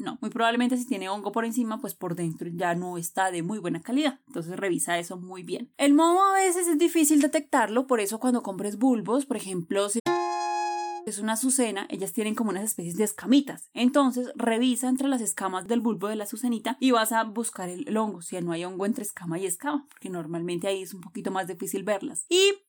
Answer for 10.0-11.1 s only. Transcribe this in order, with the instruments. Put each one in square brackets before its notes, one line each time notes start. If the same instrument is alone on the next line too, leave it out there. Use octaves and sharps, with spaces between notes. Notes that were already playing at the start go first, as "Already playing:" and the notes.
[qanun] F4 [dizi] G#5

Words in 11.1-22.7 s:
es una azucena, ellas tienen como unas especies de escamitas, entonces revisa entre las escamas del bulbo de la azucenita y vas a buscar el, hongo, si no hay hongo entre escama y escama, porque normalmente ahí es un poquito más difícil verlas. Y